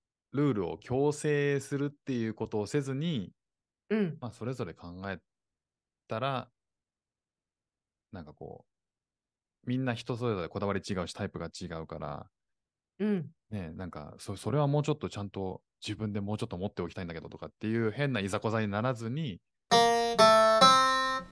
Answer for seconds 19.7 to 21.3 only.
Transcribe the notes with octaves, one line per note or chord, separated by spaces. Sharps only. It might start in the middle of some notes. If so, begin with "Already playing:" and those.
A#3
A3
C4